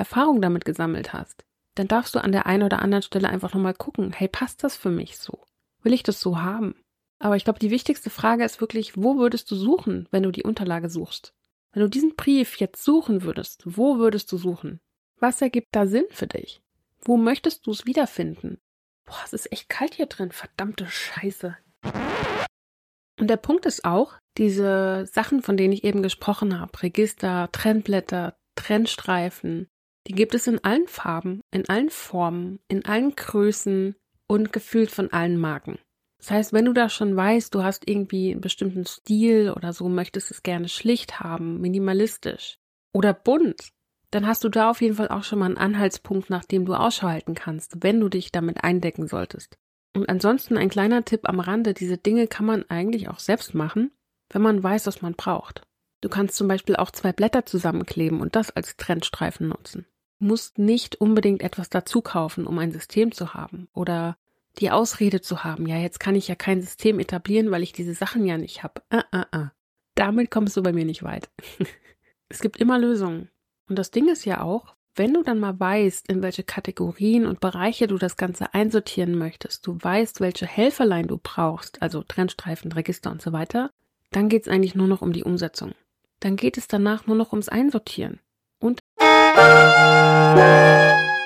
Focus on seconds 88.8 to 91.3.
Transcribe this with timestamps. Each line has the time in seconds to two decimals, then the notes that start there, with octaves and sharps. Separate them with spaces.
89.00 D#4 A4 G#5
89.37 D#3 A#4 D5 F5 G5 F6
89.74 D#3 G#5
90.36 F#4 C5 D5 G#5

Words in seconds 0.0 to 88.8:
Erfahrung damit gesammelt hast. Dann darfst du an der einen oder anderen Stelle einfach nochmal gucken, hey, passt das für mich so? Will ich das so haben? Aber ich glaube, die wichtigste Frage ist wirklich, wo würdest du suchen, wenn du die Unterlage suchst? Wenn du diesen Brief jetzt suchen würdest, wo würdest du suchen? Was ergibt da Sinn für dich? Wo möchtest du es wiederfinden? Boah, es ist echt kalt hier drin, verdammte Scheiße. Und der Punkt ist auch, diese Sachen, von denen ich eben gesprochen habe, Register, Trennblätter, Trennstreifen, die gibt es in allen Farben, in allen Formen, in allen Größen und gefühlt von allen Marken. Das heißt, wenn du da schon weißt, du hast irgendwie einen bestimmten Stil oder so, möchtest es gerne schlicht haben, minimalistisch oder bunt, dann hast du da auf jeden Fall auch schon mal einen Anhaltspunkt, nach dem du Ausschau halten kannst, wenn du dich damit eindecken solltest. Und ansonsten ein kleiner Tipp am Rande, diese Dinge kann man eigentlich auch selbst machen, wenn man weiß, was man braucht. Du kannst zum Beispiel auch zwei Blätter zusammenkleben und das als Trennstreifen nutzen. Du musst nicht unbedingt etwas dazu kaufen, um ein System zu haben oder die Ausrede zu haben, ja, jetzt kann ich ja kein System etablieren, weil ich diese Sachen ja nicht habe. Uh, uh, uh. Damit kommst du bei mir nicht weit. es gibt immer Lösungen. Und das Ding ist ja auch, wenn du dann mal weißt, in welche Kategorien und Bereiche du das Ganze einsortieren möchtest, du weißt, welche Helferlein du brauchst, also Trennstreifen, Register und so weiter, dann geht es eigentlich nur noch um die Umsetzung. Dann geht es danach nur noch ums Einsortieren. Und